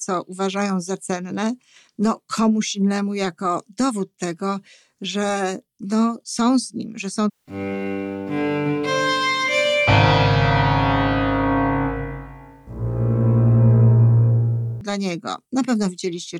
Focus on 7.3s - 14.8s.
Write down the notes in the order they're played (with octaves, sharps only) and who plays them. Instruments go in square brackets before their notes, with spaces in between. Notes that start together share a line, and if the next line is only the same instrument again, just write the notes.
[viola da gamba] G2
D3
C5
D5
[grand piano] G#1 [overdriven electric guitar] C#3
[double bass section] A#1 A2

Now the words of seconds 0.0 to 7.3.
co uważają za cenne, no komuś innemu jako dowód tego, że no, są z nim, że są